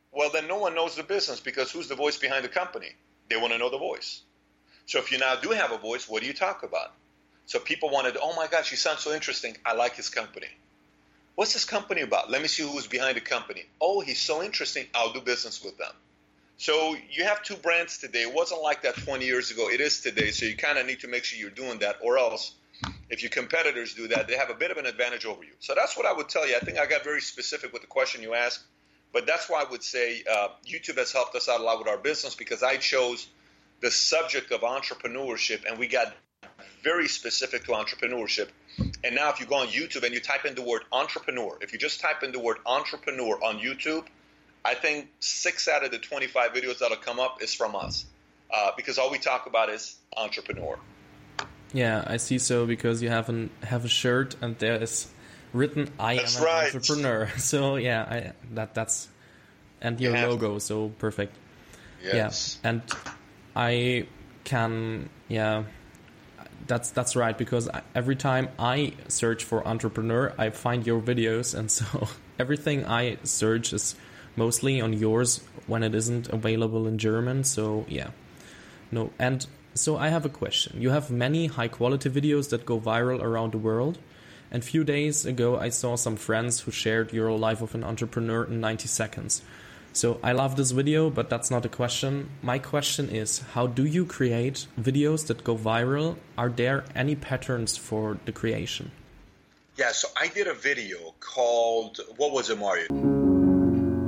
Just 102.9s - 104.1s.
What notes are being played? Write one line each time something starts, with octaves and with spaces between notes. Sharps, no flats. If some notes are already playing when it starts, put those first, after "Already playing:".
Already playing: C#2 C#3
C#3
F#2
F#2
A#2
A#2